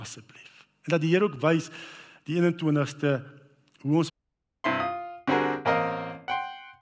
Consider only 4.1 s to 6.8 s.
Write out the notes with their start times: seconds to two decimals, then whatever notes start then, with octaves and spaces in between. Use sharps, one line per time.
4.64 G2 C3 E4 C6
4.80 F4 D#6
5.27 D3 G3 C4 F#4 G#4 A#4
5.65 A1 A#3 C4 A#4 D#5 F5
6.28 F#5 G5 C6